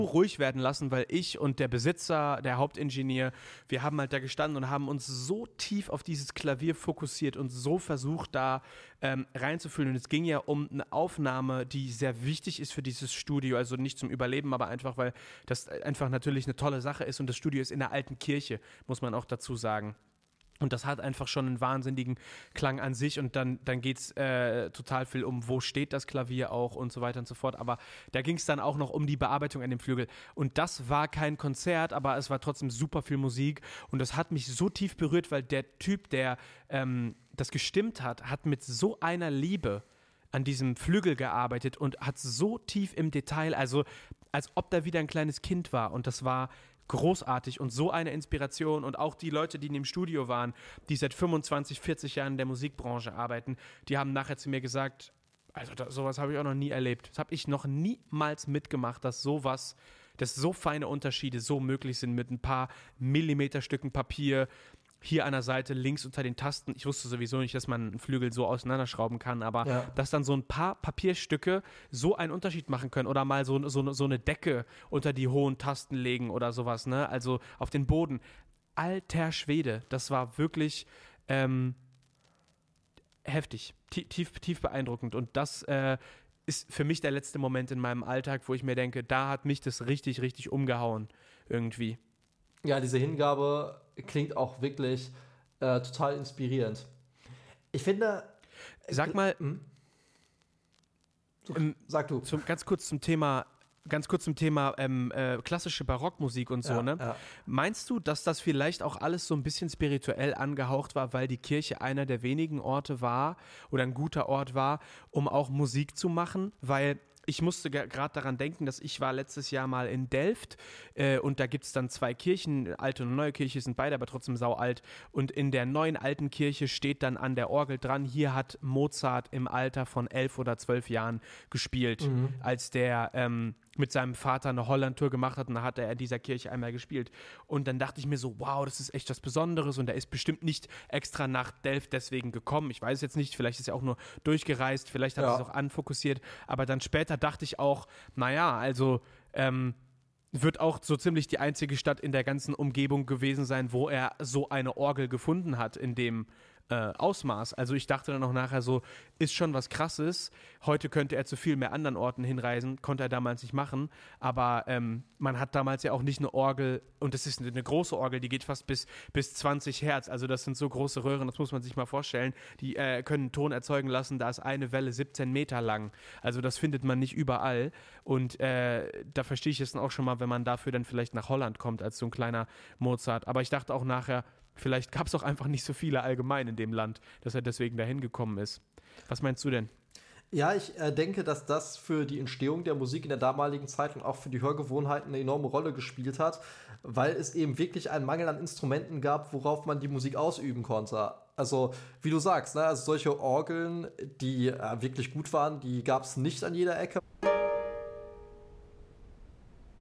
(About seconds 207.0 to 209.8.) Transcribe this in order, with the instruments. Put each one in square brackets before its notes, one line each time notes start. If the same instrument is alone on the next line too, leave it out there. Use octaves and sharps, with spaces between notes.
[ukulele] G#4 A#4 D5